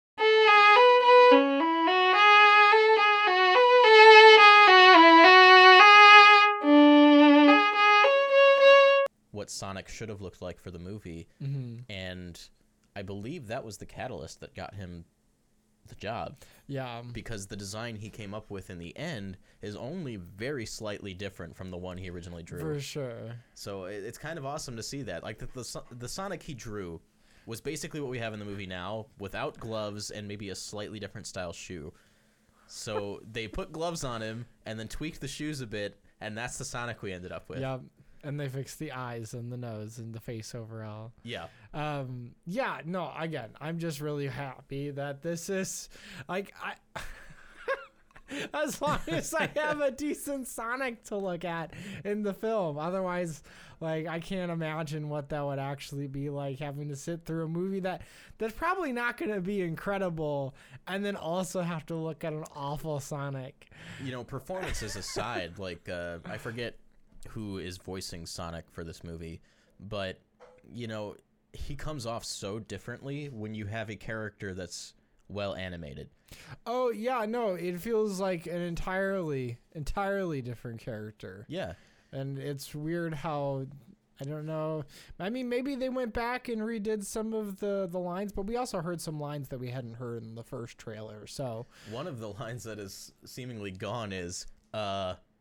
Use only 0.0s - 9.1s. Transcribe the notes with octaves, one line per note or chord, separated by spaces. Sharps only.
A4
G#4
B4
B4
C#4
E4
F#4
G#4
A4
G#4
F#4
B4
A4
G#4
F#4
E4
F#4
G#4
D4
G#4
G#4
C#5
C#5
C#5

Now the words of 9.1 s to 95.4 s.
what Sonic should have looked like for the movie, mhm. and I believe that was the catalyst that got him the job Yeah. Um, because the design he came up with in the end is only very slightly different from the one he originally drew. For sure. So it, it's kind of awesome to see that. Like the, the the Sonic he drew was basically what we have in the movie now, without gloves and maybe a slightly different style shoe. So they put gloves on him and then tweaked the shoes a bit, and that's the Sonic we ended up with. Yeah. And they fixed the eyes and the nose and the face overall. Yeah. um yeah no again i'm just really happy that this is like i as long as i have a decent sonic to look at in the film otherwise like i can't imagine what that would actually be like having to sit through a movie that that's probably not going to be incredible and then also have to look at an awful sonic You know, performances aside, like uh, I forget who is voicing Sonic for this movie, but you know, he comes off so differently when you have a character that's well animated. Oh yeah, no, it feels like an entirely, entirely different character, Yeah. and it's weird how. I don't know. I mean, maybe they went back and redid some of the, the lines, but we also heard some lines that we hadn't heard in the first trailer. So, One of the lines that is seemingly gone is uh